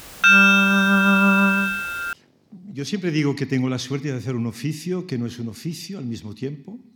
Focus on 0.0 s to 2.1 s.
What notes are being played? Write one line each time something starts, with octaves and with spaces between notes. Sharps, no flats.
G3 F6 G6 E7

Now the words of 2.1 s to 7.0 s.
yo siempre digo que tengo la suerte de hacer un oficio que no es un oficio al mismo tiempo,